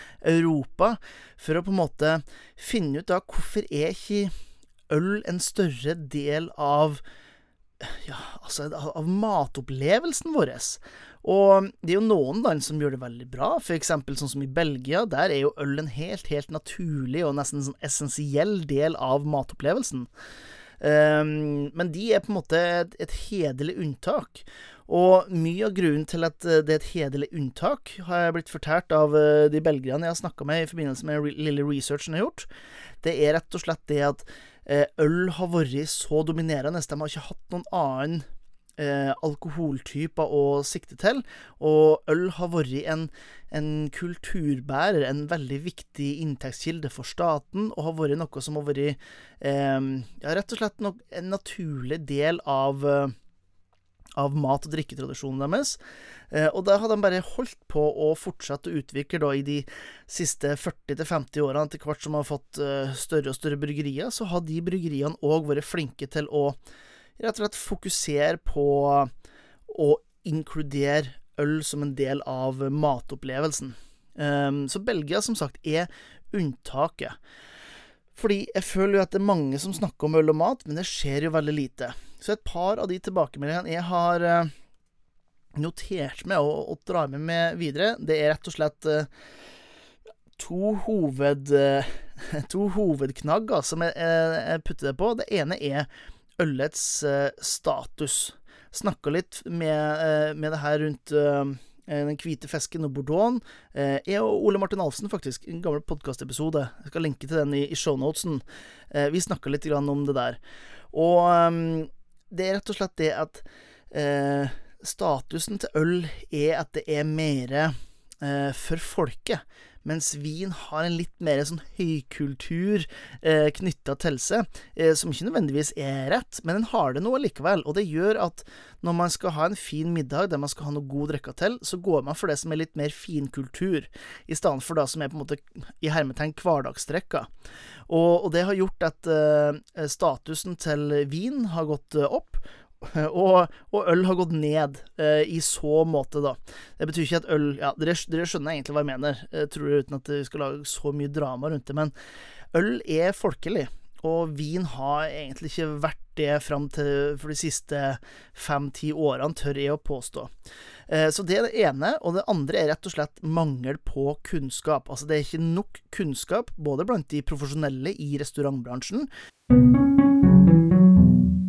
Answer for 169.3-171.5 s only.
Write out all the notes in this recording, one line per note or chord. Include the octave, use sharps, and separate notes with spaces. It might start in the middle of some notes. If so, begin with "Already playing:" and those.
C#2 B2 B3
C#4
C#4
C#2 C#3 F#3
E3
F#3
E2 B2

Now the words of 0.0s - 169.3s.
Europa, for å på en måte finne ut da hvorfor er ikke øl en større del av ja, altså av matopplevelsen vår. Og det er jo noen land som gjør det veldig bra, eksempel sånn som i Belgia. Der er jo øl en helt, helt naturlig og nesten sånn essensiell del av matopplevelsen. Um, men de er på en måte et, et hederlig unntak. Og mye av grunnen til at eh, det er et hederlig unntak, har jeg blitt fortalt av uh, de belgierne jeg har snakka med i forbindelse med lille researchen jeg har gjort. Det er rett og slett det at uh, øl har vært så dominerende. De har ikke hatt noen annen eh, alkoholtyper å sikte til, og øl har vært en, en, kulturbærer, en veldig viktig inntektskilde for staten, og har vært noe som har vært eh, ja, rett og slett no en naturlig del av eh, av mat- og drikketradisjonen deres. Eh, og da har de bare holdt på å fortsette å utvikle da i de siste 40-50 årene, etter hvert som de har fått større og større bryggerier, så har de bryggeriene òg vært flinke til å rett og slett fokusere på å inkludere øl som en del av matopplevelsen. Um, så Belgia, som sagt, er unntaket. Fordi jeg føler jo at det er mange som snakker om øl og mat, men det skjer jo veldig lite. Så et par av de tilbakemeldingene jeg har uh, notert meg og, og drar med meg videre, det er rett og slett uh, to hoved... Uh, to hovedknagger som jeg, jeg putter det på. Det ene er ølets eh, status. Snakka litt med, eh, med, det her rundt eh, den hvite fisken og bordeauxen. jeg og Ole Martin Alfsen, faktisk, en gammel podkastepisode. Jeg skal lenke til den i, shownotesen. vi snakka litt om det der. Og det er rett og slett det at statusen til øl er at det er mere for folket mens vin har en litt mer sånn høykultur eh, knytta til seg, eh, som ikke nødvendigvis er rett, men den har det nå likevel. Og det gjør at når man skal ha en fin middag der man skal ha noe god drikke til, så går man for det som er litt mer finkultur, i stedet for det som er på en måte i hermetegn hverdagsdrikka. Og, og, det har gjort at eh, statusen til vin har gått eh, opp, og, og, øl har gått ned eh, i så måte, da. Det betyr ikke at øl Ja, dere, dere skjønner egentlig hva jeg mener, jeg tror jeg, uten at vi skal lage så mye drama rundt det. Men øl er folkelig, og vin har egentlig ikke vært det fram til for de siste fem-ti årene, tør jeg å påstå. Eh, så det er det ene. Og det andre er rett og slett mangel på kunnskap. Altså det er ikke nok kunnskap, både blant de profesjonelle i restaurantbransjen,